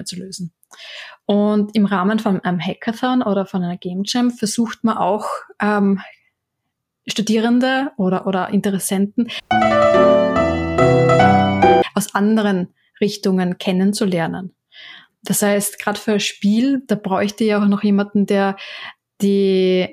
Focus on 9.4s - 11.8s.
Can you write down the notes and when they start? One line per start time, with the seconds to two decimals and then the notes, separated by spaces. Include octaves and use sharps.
9.51 A2 F#5
9.62 E5
9.71 D5
9.82 E5
9.94 F#3 A3 C4 D5
10.36 E2 E5
10.78 C3 E3 B3 F#4 E5
11.09 E5
11.19 G2 F#5
11.62 F#3 B3 E4 G5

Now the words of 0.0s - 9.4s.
zu lösen. Und im Rahmen von einem Hackathon oder von einer Game Jam versucht man auch ähm, Studierende oder, oder Interessenten